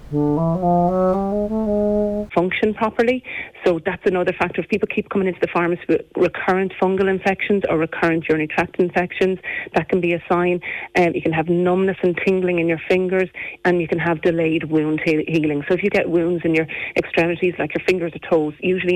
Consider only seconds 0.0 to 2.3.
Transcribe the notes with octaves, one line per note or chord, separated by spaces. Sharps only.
D3
E3
F#3
F3
F#3
G3
G#3
A3
G#3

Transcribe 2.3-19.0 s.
function properly. So that's another factor. If people keep coming into the pharmacy with recurrent fungal infections or recurrent urinary tract infections, that can be a sign. Um, you can have numbness and tingling in your fingers, and you can have delayed wound he- healing. So if you get wounds in your extremities, like your fingers or toes, usually